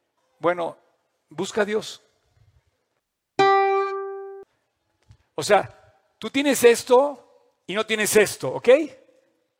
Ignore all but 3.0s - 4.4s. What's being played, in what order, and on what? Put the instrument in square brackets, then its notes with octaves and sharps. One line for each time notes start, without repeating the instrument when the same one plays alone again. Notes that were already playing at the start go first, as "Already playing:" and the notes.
[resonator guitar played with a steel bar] G4